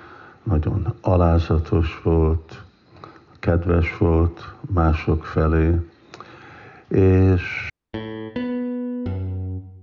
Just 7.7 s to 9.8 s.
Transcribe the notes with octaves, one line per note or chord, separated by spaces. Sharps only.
A2
B3
F#2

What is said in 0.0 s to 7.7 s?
nagyon alázatos volt, kedves volt mások felé, és